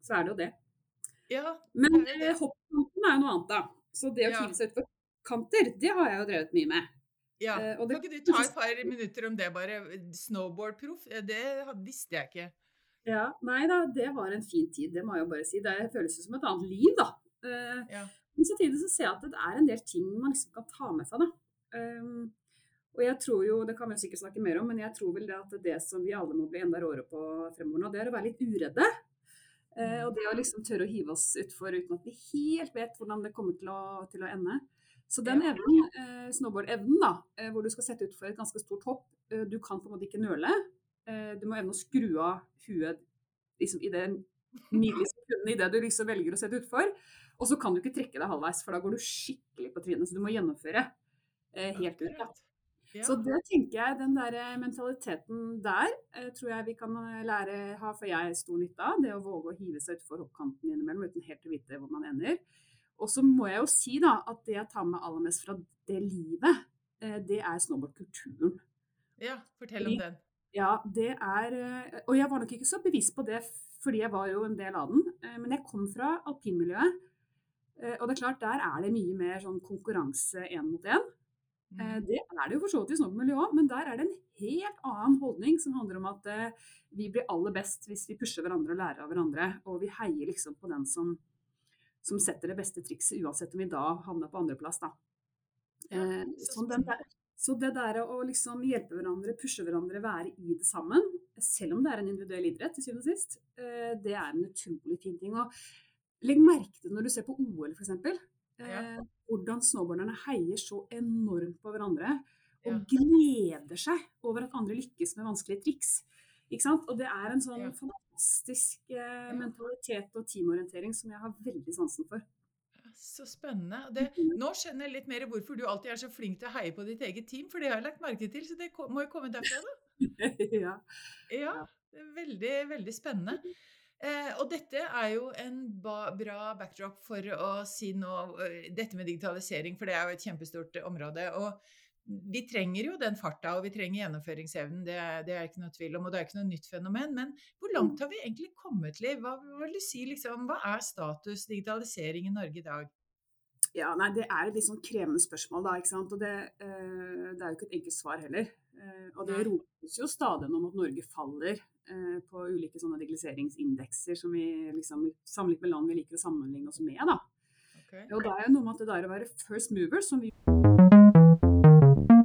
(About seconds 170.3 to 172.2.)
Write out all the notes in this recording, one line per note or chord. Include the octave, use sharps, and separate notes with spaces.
E2
G#2
F#3
G#3
E3
F2
D#3
C#3
D1
A#3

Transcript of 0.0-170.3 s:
er det, jo det. Ja, Men hoppkanten er jo noe annet, da. Så det å ja. tilsette utfor kanter, det har jeg jo drevet mye med. Ja. Uh, det, kan ikke du ta et par minutter om det, bare? Snowboardproff, eh, det visste jeg ikke. Ja, Nei da, det var en fin tid, det må jeg jo bare si. Det føles som et annet liv, da. Uh, ja. Men samtidig så ser jeg at det er en del ting man liksom kan ta med seg, da. Um, og jeg tror jo, det kan vi sikkert snakke mer om, men jeg tror vel det at det som vi alle må bli enda råere på fremover nå, det er å være litt uredde. Eh, og det å liksom tørre å hive oss utfor uten at vi helt vet hvordan det kommer til å, til å ende. Så den evnen, eh, snowboard-evnen, da, eh, hvor du skal sette utfor et ganske stort hopp, du kan på en måte ikke nøle. Eh, du må evne å skru av huet liksom, i det millisekundet idet du liksom velger å sette utfor. Og så kan du ikke trekke deg halvveis, for da går du skikkelig på trynet. Så du må gjennomføre eh, helt ut. Da. Ja. Så det tenker jeg, den der eh, mentaliteten der eh, tror jeg vi kan eh, lære ha, for jeg stor nytte av. Det å våge å hive seg utfor hoppkanten innimellom uten helt å vite hvor man ender. Og så må jeg jo si da at det jeg tar med aller mest fra det livet, det er snowboardkulturen. Ja, fortell om den. Ja, det er Og jeg var nok ikke så bevisst på det fordi jeg var jo en del av den. Men jeg kom fra alpinmiljøet. Og det er klart, der er det mye mer sånn konkurranse én mot én. Mm. Det er det jo for så vidt i snowboardmiljøet òg, men der er det en helt annen holdning som handler om at eh, vi blir aller best hvis vi pusher hverandre og lærer av hverandre. Og vi heier liksom på den som, som setter det beste trikset, uansett om vi da havner på andreplass, da. Eh, så, der, så, det der å liksom hjelpe hverandre, pushe hverandre, være i det sammen, selv om det er en individuell idrett til syvende og sist, det er en utrolig fin ting. Og legg merke til når du ser på OL, f.eks. Ja. Hvordan snowboarderne heier så enormt på hverandre. Og ja. gleder seg over at andre lykkes med vanskelige triks. Ikke sant? Og det er en sånn ja. fantastisk eh, mentalitet og teamorientering som jeg har veldig sansen for. Så spennende. Det, nå skjønner jeg litt mer hvorfor du alltid er så flink til å heie på ditt eget team, for det har jeg lagt merke til, så det må jo komme derfra, da. ja. ja. Veldig, veldig spennende. Eh, og dette er jo en ba, bra backdrop for å si noe om Dette med digitalisering, for det er jo et kjempestort område. Og vi trenger jo den farta, og vi trenger gjennomføringsevnen. Det, det er ikke noe tvil om, og det er ikke noe nytt fenomen. Men hvor langt har vi egentlig kommet, Liv? Hva, hva vil du si, liksom, hva er status digitalisering i Norge i dag? Ja, nei, Det er et litt sånn krevende spørsmål, da. ikke sant? Og det, uh, det er jo ikke et enkelt svar heller. Uh, og det ropes jo stadig om at Norge faller Eh, på ulike sånne digitaliseringsindekser som vi liksom, sammenlignet med land vi liker å sammenligne oss med. Da. Okay. Og da er jo noe med at det der å være first mover, som vi